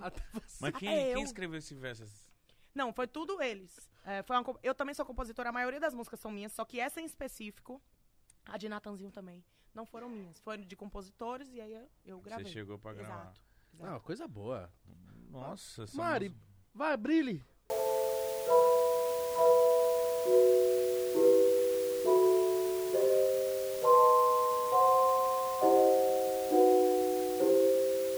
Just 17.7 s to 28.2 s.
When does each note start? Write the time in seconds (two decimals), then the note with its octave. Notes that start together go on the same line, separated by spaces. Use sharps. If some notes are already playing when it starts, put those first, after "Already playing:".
Already playing: A4 C5 E5 A5
18.47 B4 E5 B5
19.35 B4 E5 B5
20.25 F#4 B4 E5
21.15 E4 G4 B4
22.04 F#4 A4 E5 B5
22.93 G4 C5 D#5
23.82 B4 D#5 A5 C6
24.72 C5 F#5 C6
25.61 E4 G4 C5 D#5 F#5
26.51 D#4 F#4 B4 F#5
27.40 E4 G4 C5